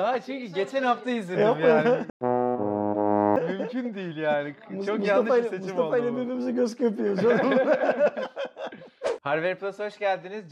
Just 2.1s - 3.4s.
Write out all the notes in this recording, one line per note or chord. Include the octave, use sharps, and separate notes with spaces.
B2
G#2
G#2